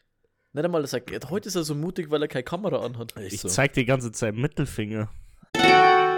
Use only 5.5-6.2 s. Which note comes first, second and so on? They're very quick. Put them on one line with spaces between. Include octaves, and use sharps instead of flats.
A4 F#5 F#4 G5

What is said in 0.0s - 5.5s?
Nicht einmal, dass er, heute ist er so mutig, weil er keine Kamera anhat. Ich so. zeig die ganze Zeit Mittelfinger.